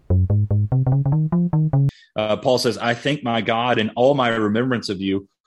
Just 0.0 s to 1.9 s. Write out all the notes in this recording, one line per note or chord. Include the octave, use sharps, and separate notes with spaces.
F#2
G#2
G#2
C3
C3
C#3
C#3
D#3
F3
D#3
C#3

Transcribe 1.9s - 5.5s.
Uh, Paul says, "I thank my God in all my remembrance of you,